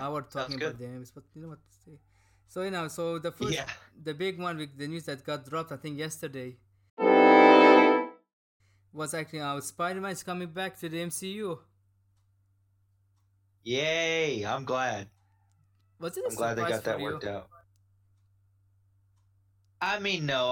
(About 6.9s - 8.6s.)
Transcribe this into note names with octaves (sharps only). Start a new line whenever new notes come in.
G3 B3 C4 D#4 E4 A4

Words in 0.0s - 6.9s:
hour talking about the Emmys, but you know what to say. So you know, so the first, yeah. the big one with the news that got dropped, I think yesterday,